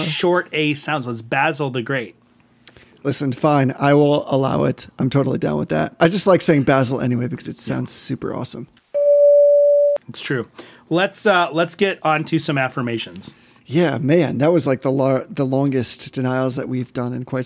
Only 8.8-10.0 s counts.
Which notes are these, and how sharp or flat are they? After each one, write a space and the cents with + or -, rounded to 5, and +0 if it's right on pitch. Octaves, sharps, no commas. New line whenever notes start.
D5 -30